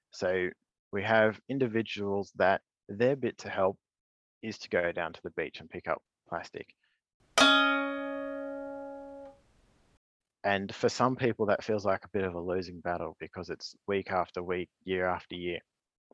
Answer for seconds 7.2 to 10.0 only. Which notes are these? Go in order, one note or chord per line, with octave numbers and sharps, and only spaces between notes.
C#4 D#5